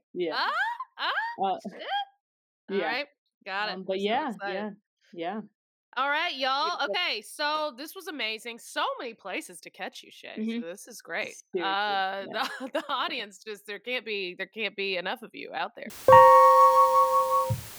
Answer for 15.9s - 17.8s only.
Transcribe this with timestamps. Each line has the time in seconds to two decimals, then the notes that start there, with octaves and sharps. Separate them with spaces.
16.08 C5 A#5 C#6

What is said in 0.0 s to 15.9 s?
Yeah. ah, ah. Uh, yeah. right, got it. Um, but I'm yeah, excited. yeah, yeah. All right, y'all. Okay, so this was amazing. So many places to catch you, Shay. Mhm. So this is great. Uh, yeah. the, the audience just there can't be there can't be enough of you out there.